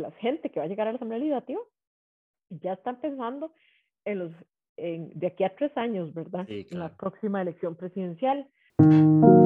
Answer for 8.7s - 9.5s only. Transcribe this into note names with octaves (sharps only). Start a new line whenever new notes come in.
D#3
F#3 A#3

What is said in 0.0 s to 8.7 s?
la gente que va a llegar a la Asamblea Legislativa, ya están pensando en los, en, de aquí a tres años, ¿verdad? En la próxima elección presidencial.